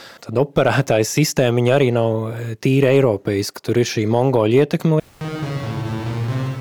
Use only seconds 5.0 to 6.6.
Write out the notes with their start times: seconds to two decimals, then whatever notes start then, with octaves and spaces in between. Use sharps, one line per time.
5.21 D#3
5.42 C#3
5.63 A2
5.85 A2
6.06 A#2
6.28 C3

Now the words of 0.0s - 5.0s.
tāda operētāja sistēma arī nav e, tīri eiropeiska. Tur ir šī mongoļu ietekme